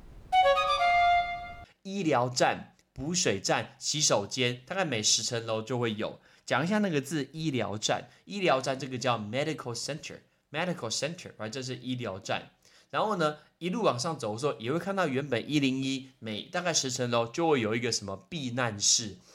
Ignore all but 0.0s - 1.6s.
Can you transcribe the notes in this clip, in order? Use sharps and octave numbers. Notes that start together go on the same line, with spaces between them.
F#5
C#5
D#6
D6
F5